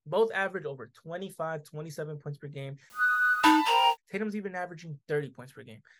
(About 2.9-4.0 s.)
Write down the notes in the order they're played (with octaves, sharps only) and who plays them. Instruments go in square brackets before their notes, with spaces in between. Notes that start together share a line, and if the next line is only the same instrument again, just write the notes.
[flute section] D#6 F#6
[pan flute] D#4 [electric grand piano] A5 B5
[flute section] A#4 C5 G5 [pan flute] A#5